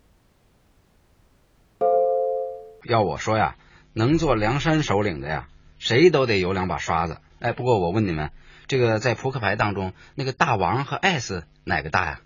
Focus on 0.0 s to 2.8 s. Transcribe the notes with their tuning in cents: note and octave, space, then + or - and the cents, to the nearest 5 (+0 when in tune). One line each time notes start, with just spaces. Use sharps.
A4 -5 C5 +0 F5 +0